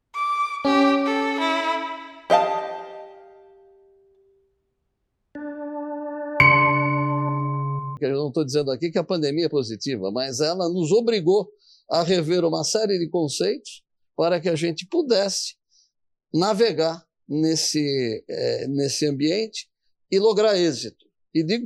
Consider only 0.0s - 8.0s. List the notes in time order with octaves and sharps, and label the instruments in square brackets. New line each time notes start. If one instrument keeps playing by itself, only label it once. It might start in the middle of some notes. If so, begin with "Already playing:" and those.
[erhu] D6
[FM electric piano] C#4 [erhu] G4
[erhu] A4
E4
[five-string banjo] G4 D#5 F5 A5
[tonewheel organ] D4
[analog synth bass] C#3 [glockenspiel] C6 [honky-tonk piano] C#7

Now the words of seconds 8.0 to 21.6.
que eu não estou dizendo aqui que a pandemia é positiva, mas ela nos obrigou a rever uma série de conceitos para que a gente pudesse navegar nesse, é, nesse ambiente e lograr êxito. E digo